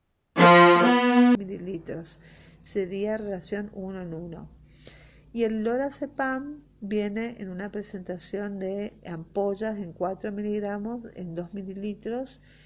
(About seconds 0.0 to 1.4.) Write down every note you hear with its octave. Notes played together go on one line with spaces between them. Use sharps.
F3
B3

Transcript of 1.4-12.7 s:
mililitros. Sería relación 1 en 1. Y el lorazepam viene en una presentación de ampollas en 4 miligramos en 2 mililitros.